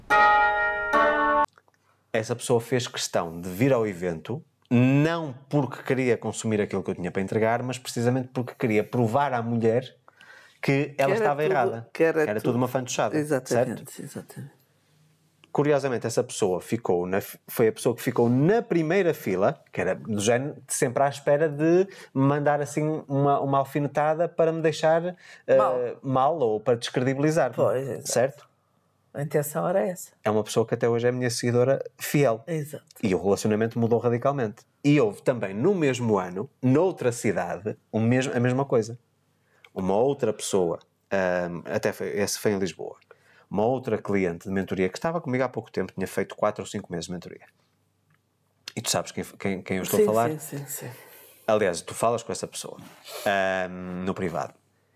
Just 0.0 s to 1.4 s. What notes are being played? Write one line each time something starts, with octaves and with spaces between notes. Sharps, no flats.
G#4 A#4 D#5
A3 D4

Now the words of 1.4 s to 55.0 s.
Essa pessoa fez questão de vir ao evento, não porque queria consumir aquilo que eu tinha para entregar, mas precisamente porque queria provar à mulher que ela que estava tudo, errada. Que era, que era tudo, tudo uma fantochada. Exatamente, certo? exatamente curiosamente, essa pessoa ficou na, foi a pessoa que ficou na primeira fila, que era do género, sempre à espera de mandar assim uma, uma alfinetada para me deixar uh, mal. mal. ou para descredibilizar. Pois, certo? A intenção era essa. É uma pessoa que até hoje é minha seguidora fiel. Exato. E o relacionamento mudou radicalmente. E houve também no mesmo ano, noutra cidade, o mesmo, a mesma coisa. Uma outra pessoa, um, até foi, esse foi em Lisboa, uma outra cliente de mentoria que estava comigo há pouco tempo, tinha feito 4 ou 5 meses de mentoria. E tu sabes quem, quem, quem eu estou sim, a falar? Sim, sim, sim. Aliás, tu falas com essa pessoa um, no privado.